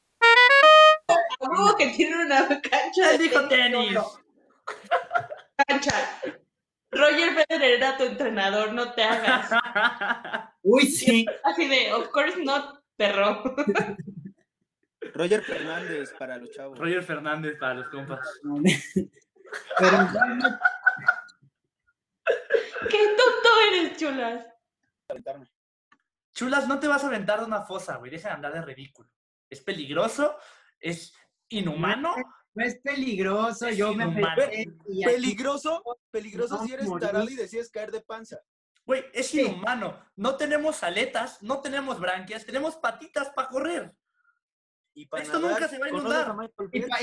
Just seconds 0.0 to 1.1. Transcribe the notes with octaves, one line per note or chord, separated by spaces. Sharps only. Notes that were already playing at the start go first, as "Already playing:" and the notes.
A#4
B4
C#5
D#5